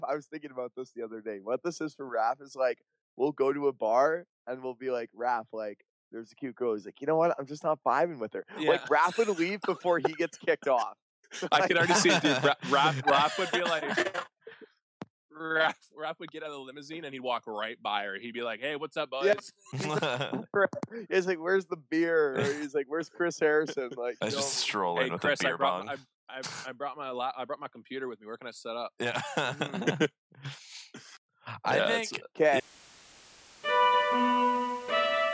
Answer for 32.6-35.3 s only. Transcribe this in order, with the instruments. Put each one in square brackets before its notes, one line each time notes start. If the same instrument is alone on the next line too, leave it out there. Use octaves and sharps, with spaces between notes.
[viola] B4 D5
B3
D5 E5